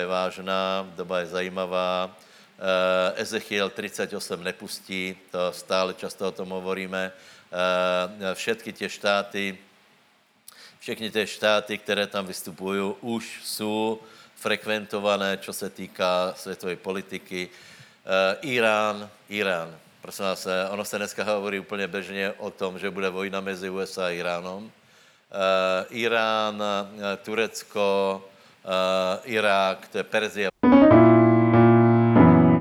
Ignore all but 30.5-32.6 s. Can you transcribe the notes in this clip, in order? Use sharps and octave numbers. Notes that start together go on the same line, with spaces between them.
B3
C#4
D#4
A#2 E4
A#2
F#2 E3 B3